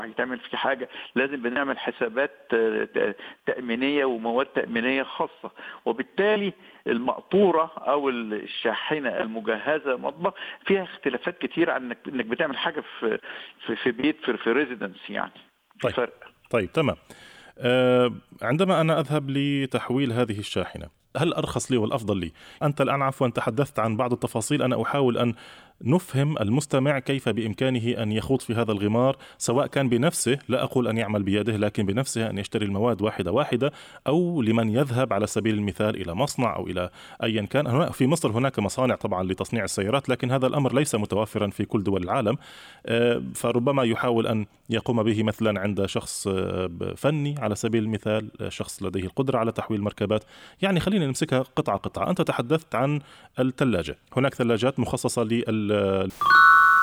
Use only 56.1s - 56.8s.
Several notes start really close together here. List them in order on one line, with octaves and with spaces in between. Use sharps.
D6 C#6 F#6 E6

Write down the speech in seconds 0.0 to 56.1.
هيتعمل فيه حاجة لازم بنعمل حسابات تأمينية ومواد تأمينية خاصة. وبالتالي المقطورة أو الشاحنة المجهزة مطبخ فيها اختلافات كتير عن انك بتعمل حاجة في في, بيت في, في residence يعني. طيب. فرق. طيب تمام. أه عندما أنا أذهب لتحويل هذه الشاحنة هل أرخص لي والأفضل لي؟ أنت الآن عفوا تحدثت عن بعض التفاصيل أنا أحاول أن نفهم المستمع كيف بإمكانه أن يخوض في هذا الغمار سواء كان بنفسه لا أقول أن يعمل بيده لكن بنفسه أن يشتري المواد واحدة واحدة أو لمن يذهب على سبيل المثال إلى مصنع أو إلى ايا كان. في مصر هناك مصانع طبعا لتصنيع السيارات لكن هذا الأمر ليس متوفرا في كل دول العالم. آه، فربما يحاول أن يقوم به مثلا عند شخص آه، فني على سبيل المثال آه، شخص لديه القدرة على تحويل مركبات. يعني خلينا نمسكها قطعة قطعة. أنت تحدثت عن الثلاجة. هناك ثلاجات مخصصة لل